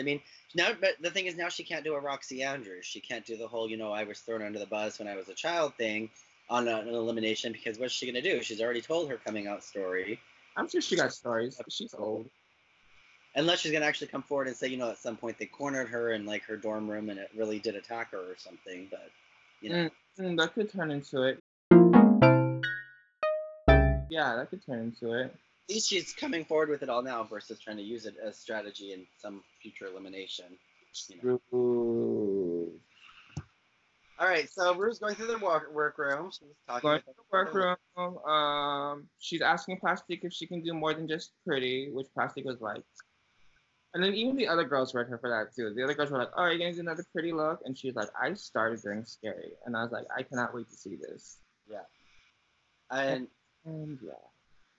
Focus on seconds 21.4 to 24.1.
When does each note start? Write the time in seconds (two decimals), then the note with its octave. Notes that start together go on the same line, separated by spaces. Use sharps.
21.71 F3 A#3 E4 F4
21.93 G#3 A#3 B3 C#4
22.21 C3 E4 C5 A5 F6 D7
22.63 F#6 G#6 A#6
23.23 D#5
23.68 C2 C#3 E5 G5 A6 D7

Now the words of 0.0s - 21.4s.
I mean, now, but the thing is, now she can't do a Roxxxy Andrews. She can't do the whole, you know, I was thrown under the bus when I was a child thing on a, an elimination because what's she going to do? She's already told her coming out story. I'm sure she got stories. She's old. Unless she's gonna actually come forward and say, you know, at some point they cornered her in like her dorm room and it really did attack her or something. But you know, Mm, that could turn into it.